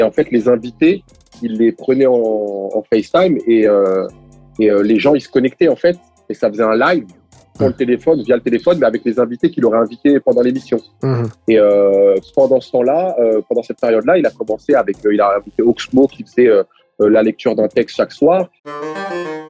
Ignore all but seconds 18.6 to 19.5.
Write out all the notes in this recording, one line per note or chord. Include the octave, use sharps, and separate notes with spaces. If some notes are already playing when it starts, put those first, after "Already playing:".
D3
D#3
G3
G3
F3
D#3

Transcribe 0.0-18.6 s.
et en fait les invités, il les prenait en, en FaceTime et, euh, et euh, les gens ils se connectaient en fait et ça faisait un live le téléphone, via le téléphone, mais avec les invités qu'il aurait invités pendant l'émission. Mhm. Et euh, pendant ce temps-là, pendant cette période-là, il a commencé avec, il a invité Oxmo qui faisait la lecture d'un texte chaque soir.